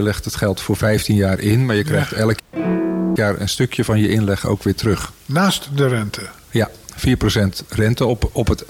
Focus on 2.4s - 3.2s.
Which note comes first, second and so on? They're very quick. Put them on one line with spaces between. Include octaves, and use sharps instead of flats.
C4 E4 B3 A3 F#3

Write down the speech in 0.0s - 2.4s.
legt het geld voor 15 jaar in, maar je krijgt elk